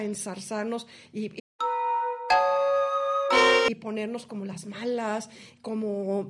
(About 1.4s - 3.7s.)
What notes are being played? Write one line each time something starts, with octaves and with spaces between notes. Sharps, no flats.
B4 A#5 E6
C#5 F#5 A5 D#6 G#6
C4 F#4 A#4 A#5 E6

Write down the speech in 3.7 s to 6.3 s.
y ponernos como las malas, como